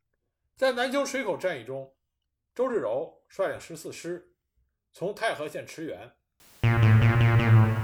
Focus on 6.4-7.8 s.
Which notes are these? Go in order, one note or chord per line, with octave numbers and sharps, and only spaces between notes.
A#2
A2
A#2
A#2
A#2
A2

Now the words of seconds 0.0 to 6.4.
在南京水口战役中，周至柔率领十四师从太和县驰援，